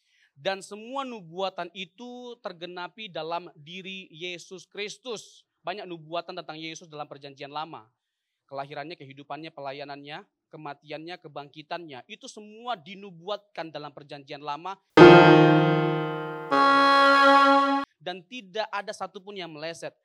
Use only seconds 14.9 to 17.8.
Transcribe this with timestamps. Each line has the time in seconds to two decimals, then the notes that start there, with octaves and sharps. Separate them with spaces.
14.97 D#3 F3
16.52 C#4